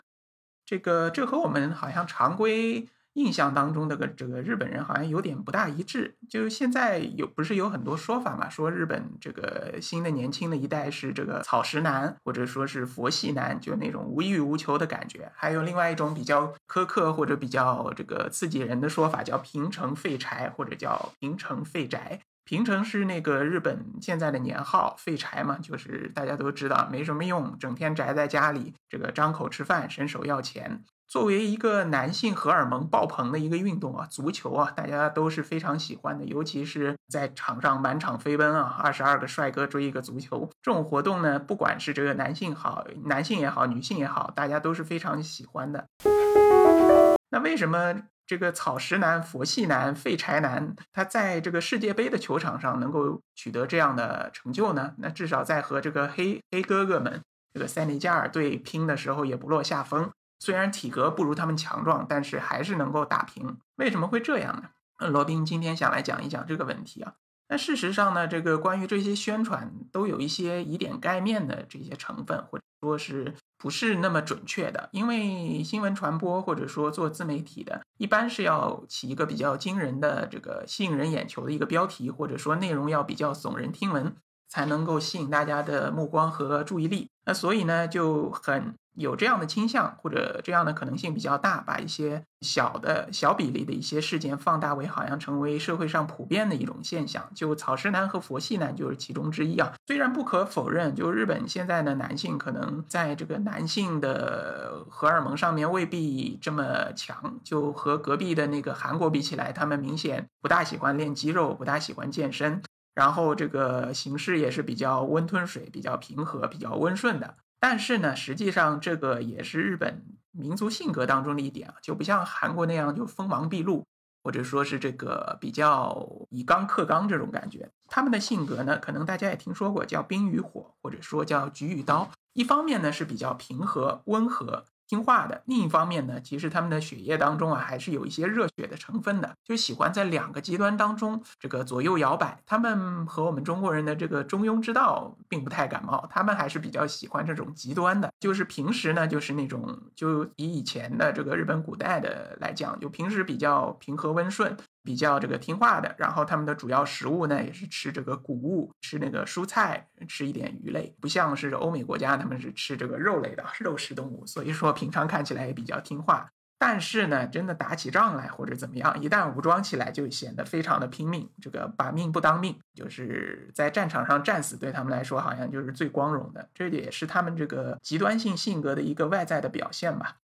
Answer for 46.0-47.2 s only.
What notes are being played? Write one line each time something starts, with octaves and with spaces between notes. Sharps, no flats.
G#4
G#4
F#4
E4
F#4
D5
E5